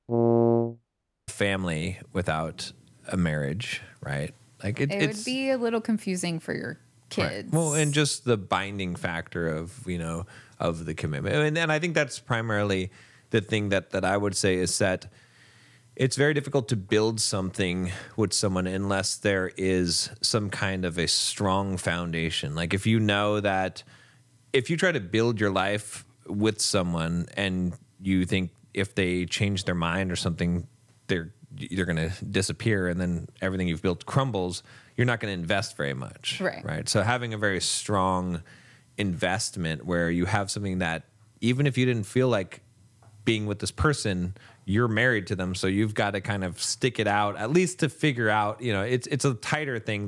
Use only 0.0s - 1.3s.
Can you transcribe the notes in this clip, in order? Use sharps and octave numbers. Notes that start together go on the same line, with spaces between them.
A#2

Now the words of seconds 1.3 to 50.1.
family without a marriage, right? Like it, It would be a little confusing for your Right. kids. Well, and just the binding factor of you know of the commitment, and, and I think that's primarily the thing that that I would say is that it's very difficult to build something with someone unless there is some kind of a strong foundation. Like if you know that if you try to build your life with someone and you think if they change their mind or something, they're they're going to disappear and then everything you've built crumbles, you're not going to invest very much. Right. Right. So having a very strong investment where you have something that even if you didn't feel like being with this person, you're married to them, so you've got to kind of stick it out at least to figure out. You know, it's it's a tighter thing